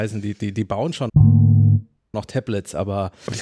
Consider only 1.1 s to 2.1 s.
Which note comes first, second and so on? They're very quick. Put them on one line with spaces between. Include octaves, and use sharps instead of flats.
D3 G#2 A3 A#3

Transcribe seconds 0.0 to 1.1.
heißen, die, die, die bauen schon